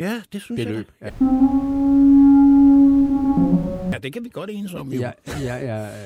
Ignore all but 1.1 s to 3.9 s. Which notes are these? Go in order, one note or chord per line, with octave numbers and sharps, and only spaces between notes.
C4
C#4
C#4
C#4
F3
F#3
F#3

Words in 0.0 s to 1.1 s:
Ja, det synes Beløb, jeg. ja.